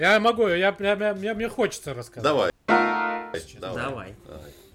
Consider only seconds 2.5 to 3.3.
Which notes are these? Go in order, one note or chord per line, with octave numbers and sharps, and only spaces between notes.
A3 D#4 F4 A#4 F#5